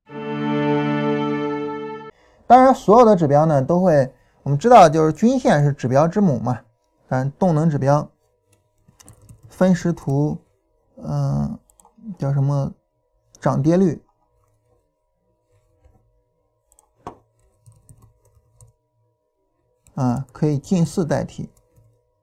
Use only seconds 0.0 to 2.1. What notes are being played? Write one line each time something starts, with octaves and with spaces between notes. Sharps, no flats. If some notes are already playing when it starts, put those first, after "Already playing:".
D3 A3 D4 A4